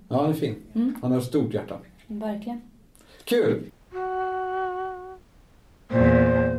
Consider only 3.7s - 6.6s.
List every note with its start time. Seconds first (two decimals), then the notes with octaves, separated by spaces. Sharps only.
3.92 F#4
5.91 E2 A#2 C5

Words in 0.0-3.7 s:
Ja, han är fin. Mm. Han har ett stort hjärta. Verkligen. Kul!